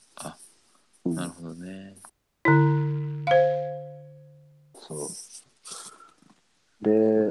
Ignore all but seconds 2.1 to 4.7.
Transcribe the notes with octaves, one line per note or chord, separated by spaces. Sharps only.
D3 E4
C5 F5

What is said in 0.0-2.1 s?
あ、うん。なるほどね。